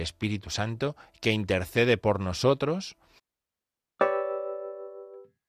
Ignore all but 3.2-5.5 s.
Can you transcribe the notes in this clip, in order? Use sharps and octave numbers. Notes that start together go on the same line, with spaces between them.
G4 B4 C#5 D5 E6